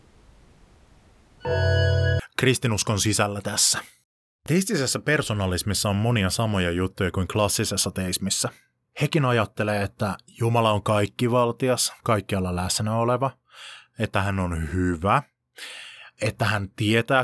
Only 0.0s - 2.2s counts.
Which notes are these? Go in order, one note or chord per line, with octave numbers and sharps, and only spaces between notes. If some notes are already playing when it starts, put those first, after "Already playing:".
C2 F#2 B4 F#6 G#6